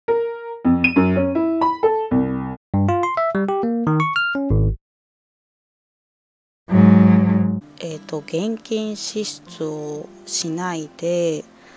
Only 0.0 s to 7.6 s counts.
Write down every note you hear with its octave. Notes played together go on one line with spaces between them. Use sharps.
A#4
F2
D#7
F#2
C#4
E4
B5
A4
C2
G2
F4
C6
E5
G3
G4
A#3
D#3
C#6
F6
C#4
G#1
G#2 F#3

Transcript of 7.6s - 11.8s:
えーと、現金支出をしないで、